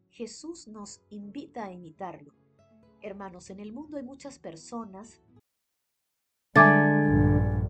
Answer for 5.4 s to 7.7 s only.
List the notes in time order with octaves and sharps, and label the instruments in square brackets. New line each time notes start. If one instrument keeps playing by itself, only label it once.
[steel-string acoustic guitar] D3 [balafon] G3 E5 D6 [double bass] G#3 [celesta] G#5 G#6 A6
[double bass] A#1 G2